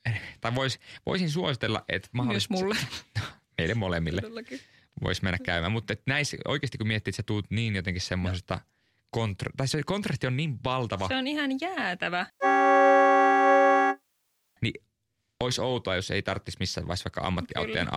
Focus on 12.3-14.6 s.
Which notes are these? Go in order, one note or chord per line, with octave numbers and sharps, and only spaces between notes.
C#4 G4 C#5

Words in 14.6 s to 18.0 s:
niin olisi outoa, jos ei tarvitsisi missään vaiheessa vaikka ammattiauttajan Kyllä.